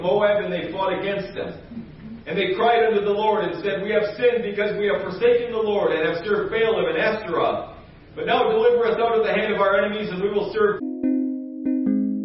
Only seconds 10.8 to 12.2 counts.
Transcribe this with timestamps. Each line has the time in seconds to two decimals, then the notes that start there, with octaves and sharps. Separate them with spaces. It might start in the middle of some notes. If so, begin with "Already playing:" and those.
Already playing: C4 D#4 F4
11.03 C4 D#4
11.66 C4 D#4
11.86 G#3 C4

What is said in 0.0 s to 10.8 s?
Moab, and they fought against them. And they cried unto the Lord, and said, We have sinned because we have forsaken the Lord, and have served Baalim and Ashtaroth. But now deliver us out of the hand of our enemies, and we will serve